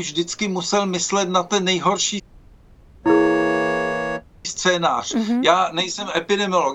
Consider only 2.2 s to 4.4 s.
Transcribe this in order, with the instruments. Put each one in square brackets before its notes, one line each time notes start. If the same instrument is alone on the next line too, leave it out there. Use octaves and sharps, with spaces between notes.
[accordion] E3 A#3 C#5 [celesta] E4 G#4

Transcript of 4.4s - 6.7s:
scénář. Mm-hmm. Já nejsem epidemiolog,